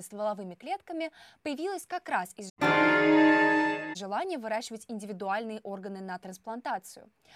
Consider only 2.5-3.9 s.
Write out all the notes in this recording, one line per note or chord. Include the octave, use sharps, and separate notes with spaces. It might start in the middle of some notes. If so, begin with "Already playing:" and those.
D#3 D4 D#4 F4 F#4 G#4 C5
A5